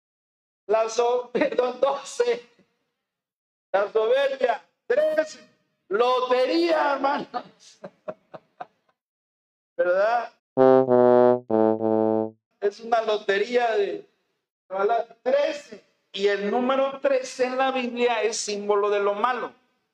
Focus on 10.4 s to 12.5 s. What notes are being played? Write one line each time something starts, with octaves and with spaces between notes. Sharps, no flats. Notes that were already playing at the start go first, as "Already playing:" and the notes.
C3
B2
A2
A2